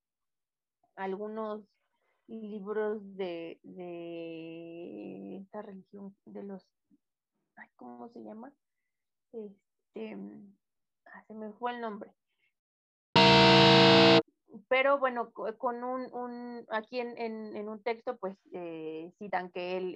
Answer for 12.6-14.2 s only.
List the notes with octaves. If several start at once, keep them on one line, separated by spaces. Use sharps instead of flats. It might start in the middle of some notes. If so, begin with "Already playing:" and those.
E4 A#4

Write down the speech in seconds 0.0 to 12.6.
algunos libros de, de esta religión, de los, ¿cómo se llama? Este, ah, se me fue el nombre